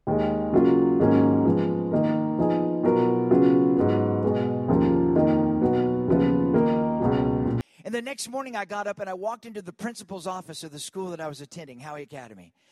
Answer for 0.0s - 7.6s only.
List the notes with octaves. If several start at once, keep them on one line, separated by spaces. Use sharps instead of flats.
D#2 D#3 G#3
C#3 F#3 A#3 F4
G#2 D#3 F#3 A#3 C#4
F3 G#3 B3
D#3 A#3 D#4 A#4
F3 B3 D#4 G#4
B2 F#3 B3 F4 A#4
C#3 F#3 B3 F4
G#2 F#3 B3
B2 G#3 B3
D#2 C#3 F3 A#3 F4
F2 D#3 A#3 D#4
B2 F#3 B3 F#4
D#2 C#3 F3 B3 F4
D#3 A#3 D#4 A#4
C#2 B2 F#3
A#2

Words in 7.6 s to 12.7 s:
And the next morning I got up and I walked into the principal's office of the school that I was attending, Howey Academy.